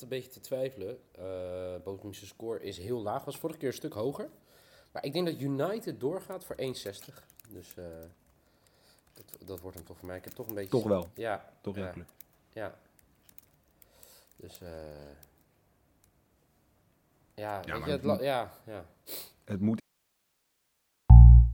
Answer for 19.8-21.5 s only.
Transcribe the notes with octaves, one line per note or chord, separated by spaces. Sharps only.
A#1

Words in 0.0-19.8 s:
een beetje te twijfelen. Uh, score is heel laag. Was vorige keer een stuk hoger. Maar ik denk dat United doorgaat voor 1,60. Dus eh, dat, dat wordt hem toch voor mij. Ik heb toch een beetje... Toch wel. Ja. Toch ja. Ja. Dus eh ja, je, het moet- ja, ja. Het moet